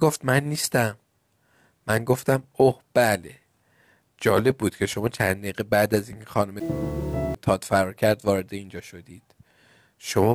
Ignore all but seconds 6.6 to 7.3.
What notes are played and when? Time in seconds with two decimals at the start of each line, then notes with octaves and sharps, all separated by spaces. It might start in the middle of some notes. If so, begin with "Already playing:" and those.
Already playing: E3 E5
6.69 D2
6.83 D2
6.98 F#3
7.13 C#3 E5